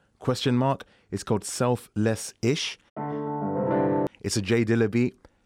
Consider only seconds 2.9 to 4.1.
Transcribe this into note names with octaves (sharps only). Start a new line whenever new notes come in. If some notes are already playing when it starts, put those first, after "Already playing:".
D3 A3
D3
D3
G2
G2 C3 C4
E4
G2 D3 D4
D3